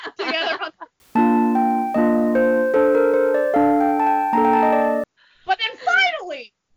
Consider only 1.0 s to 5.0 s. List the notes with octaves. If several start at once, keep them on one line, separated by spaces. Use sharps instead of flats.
A#3 D4 F4 A5
G5
A#3 D4 F4 D#5
C5
D4 A4 C5
A#4
C5
D5
D4 A4 F5
G5
A5
G5
A#3 D4 A4 A#5
G5
A5
D#5
D5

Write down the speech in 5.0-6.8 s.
but then finally,